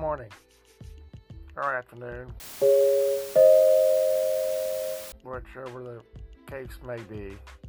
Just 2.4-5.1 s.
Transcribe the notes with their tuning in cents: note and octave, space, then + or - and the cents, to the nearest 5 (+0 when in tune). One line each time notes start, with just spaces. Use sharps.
G#4 -30 C#5 +0
C5 +15 D#5 +0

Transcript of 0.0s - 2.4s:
morning or afternoon,